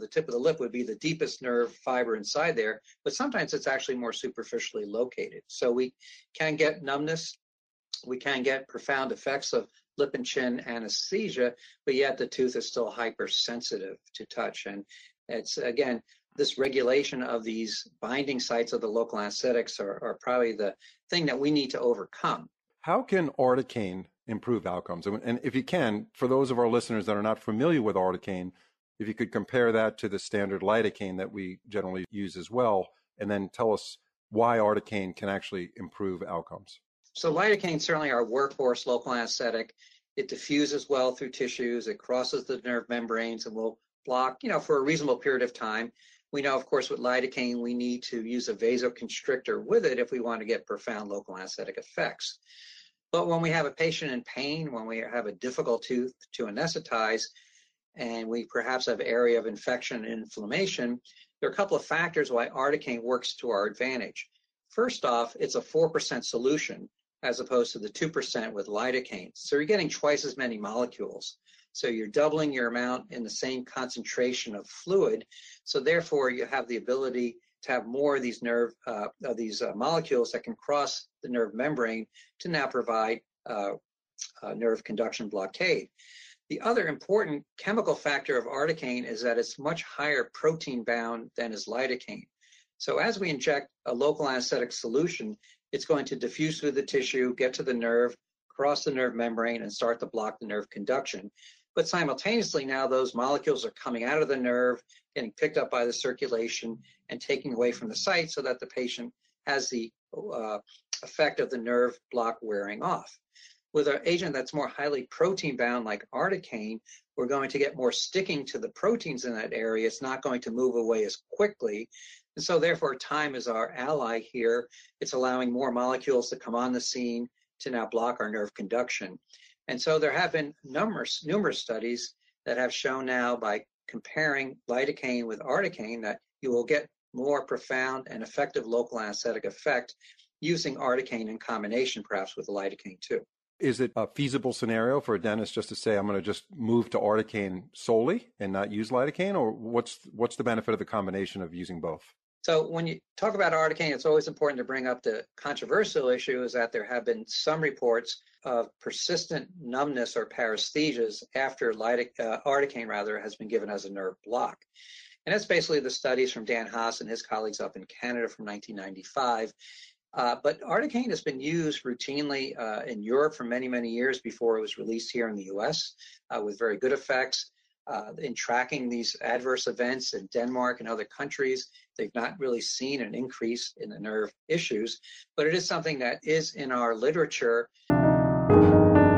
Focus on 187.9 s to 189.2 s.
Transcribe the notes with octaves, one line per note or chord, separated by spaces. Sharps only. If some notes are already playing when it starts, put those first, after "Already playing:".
Already playing: D2 C3 F3 D4
D#4
G1 F2 D#3 G#4
D#4
D4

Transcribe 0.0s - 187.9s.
the tip of the lip, would be the deepest nerve fiber inside there. But sometimes it's actually more superficially located. So we can get numbness, we can get profound effects of lip and chin anesthesia, but yet the tooth is still hypersensitive to touch. And it's again this regulation of these binding sites of the local anesthetics are, are probably the thing that we need to overcome. How can articaine improve outcomes? And if you can, for those of our listeners that are not familiar with articaine, if you could compare that to the standard lidocaine that we generally use as well, and then tell us why articaine can actually improve outcomes. So lidocaine certainly our workhorse local anesthetic. It diffuses well through tissues. It crosses the nerve membranes and will block, you know, for a reasonable period of time. We know, of course, with lidocaine, we need to use a vasoconstrictor with it if we want to get profound local anesthetic effects. But when we have a patient in pain, when we have a difficult tooth to anesthetize, and we perhaps have area of infection and inflammation, there are a couple of factors why articaine works to our advantage. First off, it's a 4% solution as opposed to the 2% with lidocaine. So you're getting twice as many molecules. So you're doubling your amount in the same concentration of fluid. So therefore, you have the ability to have more of these nerve, uh, of these uh, molecules that can cross the nerve membrane to now provide uh, nerve conduction blockade. The other important chemical factor of articaine is that it's much higher protein bound than is lidocaine. So as we inject a local anesthetic solution, it's going to diffuse through the tissue, get to the nerve, cross the nerve membrane, and start to block the nerve conduction. But simultaneously, now those molecules are coming out of the nerve, getting picked up by the circulation, and taking away from the site so that the patient has the uh, effect of the nerve block wearing off. With an agent that's more highly protein bound, like articaine, we're going to get more sticking to the proteins in that area. It's not going to move away as quickly. And so, therefore, time is our ally here. It's allowing more molecules to come on the scene to now block our nerve conduction. And so there have been numerous, numerous studies that have shown now by comparing lidocaine with articaine that you will get more profound and effective local anesthetic effect using articaine in combination, perhaps with lidocaine too. Is it a feasible scenario for a dentist just to say, I'm going to just move to articaine solely and not use lidocaine? Or what's, what's the benefit of the combination of using both? So when you talk about articaine, it's always important to bring up the controversial issue is that there have been some reports of persistent numbness or paresthesias after lidoc- uh, articaine rather has been given as a nerve block. And that's basically the studies from Dan Haas and his colleagues up in Canada from 1995. Uh, but articaine has been used routinely uh, in Europe for many, many years before it was released here in the US uh, with very good effects uh, in tracking these adverse events in Denmark and other countries. They've not really seen an increase in the nerve issues, but it is something that is in our literature